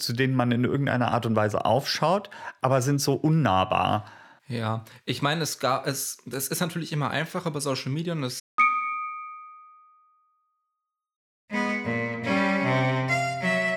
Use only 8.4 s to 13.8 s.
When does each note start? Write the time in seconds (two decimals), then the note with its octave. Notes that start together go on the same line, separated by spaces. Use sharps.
8.58 D#6 C#7 D7
11.50 G#3 B3
11.84 A#2
12.24 G3 C#4
12.64 C3
13.09 F5
13.41 F#3 E5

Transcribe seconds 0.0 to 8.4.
zu denen man in irgendeiner Art und Weise aufschaut, aber sind so unnahbar. Ja, ich meine, es gab es, es ist natürlich immer einfacher bei Social Media und es